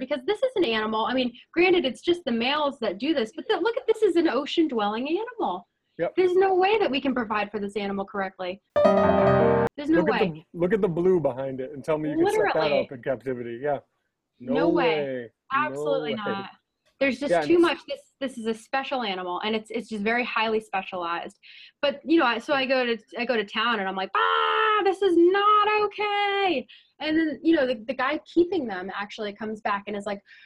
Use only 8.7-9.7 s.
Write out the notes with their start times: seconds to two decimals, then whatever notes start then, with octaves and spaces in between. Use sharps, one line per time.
8.76 D5
8.85 G3 D#5
8.97 D#5
9.03 F2
9.09 D#5
9.18 C3 D5
9.27 D#5
9.40 A#3